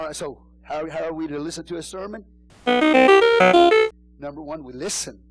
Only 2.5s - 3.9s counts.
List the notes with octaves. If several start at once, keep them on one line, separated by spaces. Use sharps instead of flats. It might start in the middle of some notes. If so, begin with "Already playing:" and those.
B3
D#4
C4
G4
A#4
F#3
F4
A4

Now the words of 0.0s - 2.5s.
All right, so how, how are we to listen to a sermon?